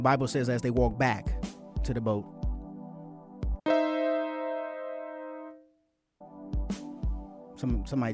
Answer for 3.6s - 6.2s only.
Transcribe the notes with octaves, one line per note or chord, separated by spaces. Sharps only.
D#4 C5 E5